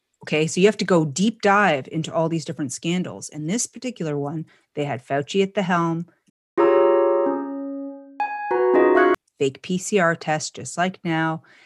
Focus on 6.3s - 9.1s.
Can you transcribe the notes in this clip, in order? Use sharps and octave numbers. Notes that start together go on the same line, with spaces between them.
F4 G4 G#4 C#5 A#5 E6
C#4
G#5
F#4 B4 A#5
C#4 D#4 F4 F#4 G#4 D#5
E5 F5 C#6 F#6 G#6 C#7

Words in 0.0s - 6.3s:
okay, so you have to go deep dive into all these different scandals. And this particular one, they had Fauci at the helm.